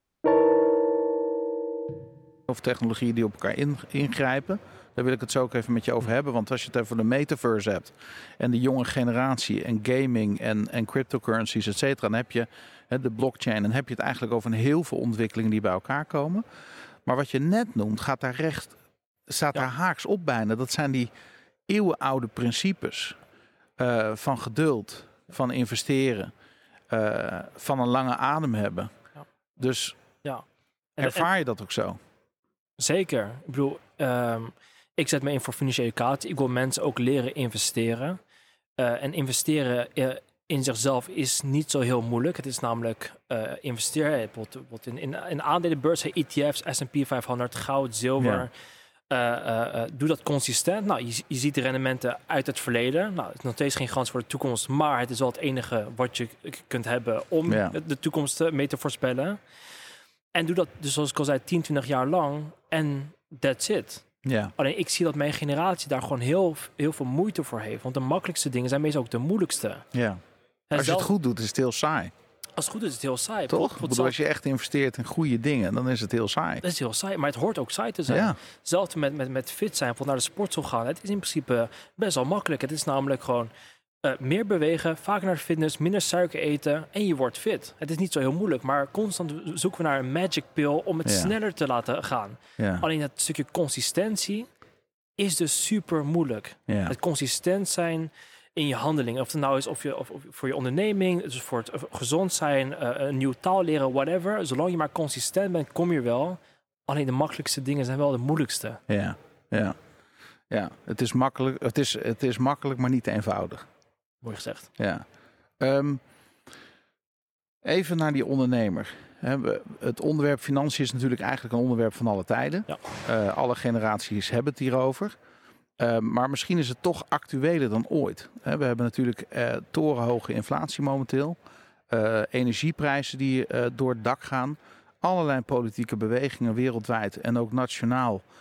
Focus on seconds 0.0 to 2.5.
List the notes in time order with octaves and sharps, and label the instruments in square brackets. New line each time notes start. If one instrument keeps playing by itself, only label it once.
[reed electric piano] D#4 E4 A#4 B4 C#5 A5